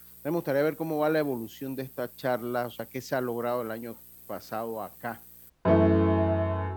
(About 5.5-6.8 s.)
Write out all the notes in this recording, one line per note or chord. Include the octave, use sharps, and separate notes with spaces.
F#2 E3 A3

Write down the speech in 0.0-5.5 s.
Me gustaría ver cómo va la evolución de esta charla, o sea, qué se ha logrado el año pasado acá